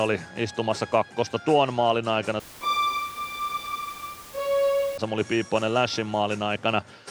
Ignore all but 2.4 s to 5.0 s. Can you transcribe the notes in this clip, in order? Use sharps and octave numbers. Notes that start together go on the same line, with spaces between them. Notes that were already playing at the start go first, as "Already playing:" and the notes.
D6
D6
C#5